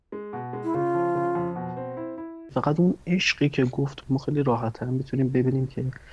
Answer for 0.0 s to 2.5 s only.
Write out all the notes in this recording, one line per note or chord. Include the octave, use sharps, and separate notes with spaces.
G#3
B2
G#3
E4
C#3 F4
F3
C#3
F2
B2
C4
E4
E4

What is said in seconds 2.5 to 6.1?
فقط اون عشقی که گفت ما خیلی راحت تر می‌تونیم ببینیم که